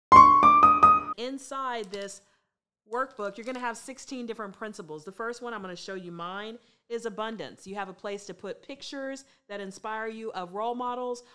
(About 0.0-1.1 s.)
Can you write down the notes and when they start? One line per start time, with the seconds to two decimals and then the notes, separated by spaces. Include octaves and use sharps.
0.12 C6
0.16 C#6
0.43 D6
0.63 D#6
0.83 D#6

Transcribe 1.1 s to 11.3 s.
inside this workbook, you're going to have 16 different principles. The first one I'm going to show you mine is abundance. You have a place to put pictures that inspire you of role models,